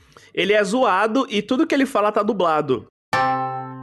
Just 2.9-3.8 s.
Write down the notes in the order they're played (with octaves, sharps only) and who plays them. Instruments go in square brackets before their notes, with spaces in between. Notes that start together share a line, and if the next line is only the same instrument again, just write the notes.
[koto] C3 G4 [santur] C4 [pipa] A4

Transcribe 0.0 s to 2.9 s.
Ele é zoado e tudo que ele fala tá dublado.